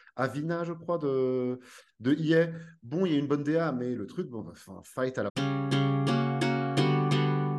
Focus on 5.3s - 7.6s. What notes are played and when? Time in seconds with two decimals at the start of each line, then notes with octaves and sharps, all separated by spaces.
5.36 C#3 G3 C#4
5.71 C#3 G3 C#4
6.07 A#3 C#4 F#4
6.41 A#3 C#4 F#4
6.77 D3 G3 B3 F#4
7.11 D3 G3 B3 F#4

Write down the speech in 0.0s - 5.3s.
Avina, je crois, de, de EA. Bon, il y a une bonne DA, mais le truc, bon, enfin, fight à la